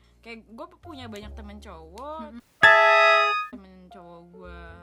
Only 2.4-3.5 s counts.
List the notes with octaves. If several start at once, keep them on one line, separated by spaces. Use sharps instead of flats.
G#4 E5 A5 D#6 G#6 A6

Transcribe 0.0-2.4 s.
Kayak gue punya banyak temen cowok Mm-mm.